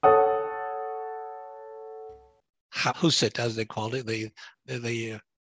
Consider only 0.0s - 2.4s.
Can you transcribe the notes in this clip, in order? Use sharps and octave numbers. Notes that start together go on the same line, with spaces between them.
A4 C#5 F#5 D#6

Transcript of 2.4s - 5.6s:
huset, as they called it, the, the, the uh,